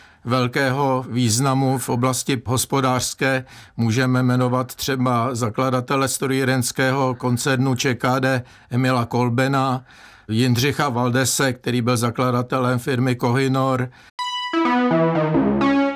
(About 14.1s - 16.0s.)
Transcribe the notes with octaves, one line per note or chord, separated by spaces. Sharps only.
B5
E4
B3
E3
D#3
C#2
C#4